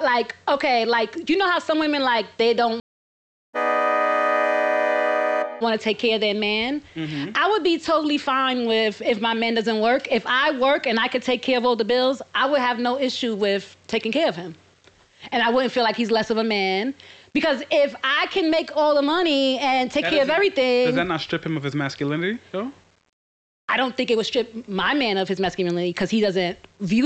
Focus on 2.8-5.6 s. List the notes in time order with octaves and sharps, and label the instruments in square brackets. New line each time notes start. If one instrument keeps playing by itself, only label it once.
[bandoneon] B3 D#4 G#4 B4 D5 D#5